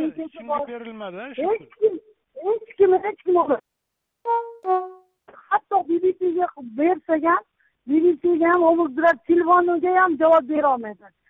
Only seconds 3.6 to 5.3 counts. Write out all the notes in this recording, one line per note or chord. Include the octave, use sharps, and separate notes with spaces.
A#4
F#4